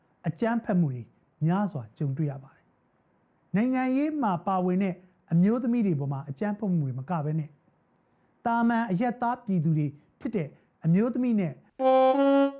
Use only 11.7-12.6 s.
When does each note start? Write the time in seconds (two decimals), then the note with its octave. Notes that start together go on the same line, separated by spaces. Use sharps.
11.80 C4
12.14 C#4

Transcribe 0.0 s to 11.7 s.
အကြမ်းဖက်မှုတွေများစွာကြုံတွေ့ရပါတယ်နိုင်ငံရေးမှာပါဝင်တဲ့အမျိုးသမီးတွေပေါ်မှာအကြမ်းဖက်မှုတွေမကဘဲနဲ့တာမန်အရက်သားပြည်သူတွေဖြစ်တဲ့အမျိုးသမီးနဲ့